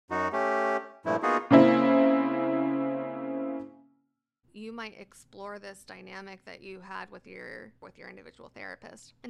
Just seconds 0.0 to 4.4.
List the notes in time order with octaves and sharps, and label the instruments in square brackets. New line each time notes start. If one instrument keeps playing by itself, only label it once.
[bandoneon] F#2 D#4 F#4
A3 C#4 G4
G2 A#2 F3 A3 E4
A#3 B3 D#4 F4 F#4 G#4
[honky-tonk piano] C#3 A#3 C4 E4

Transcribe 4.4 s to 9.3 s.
You might explore this dynamic that you had with your with your individual therapist and